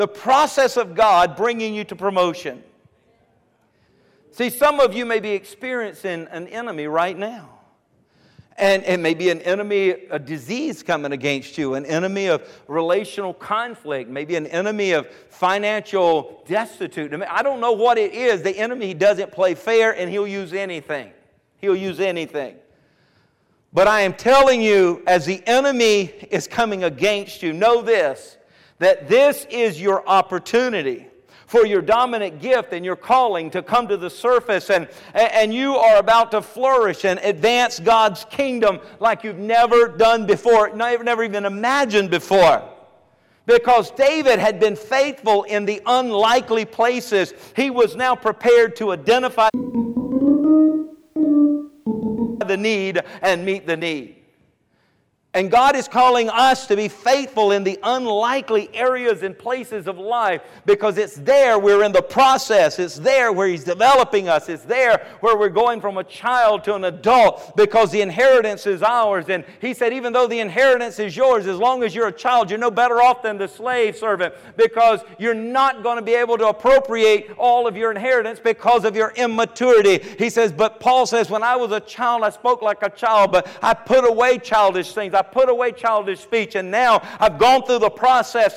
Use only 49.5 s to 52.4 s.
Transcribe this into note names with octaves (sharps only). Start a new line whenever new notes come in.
B3
A#3
B3
C4
C#4
D4
D#4
D#4
D4
A3
A3
A#3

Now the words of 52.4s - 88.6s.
the need and meet the need. And God is calling us to be faithful in the unlikely areas and places of life because it's there we're in the process. It's there where He's developing us. It's there where we're going from a child to an adult because the inheritance is ours. And He said, even though the inheritance is yours, as long as you're a child, you're no better off than the slave servant because you're not going to be able to appropriate all of your inheritance because of your immaturity. He says, but Paul says, when I was a child, I spoke like a child, but I put away childish things. Put away childish speech, and now I've gone through the process.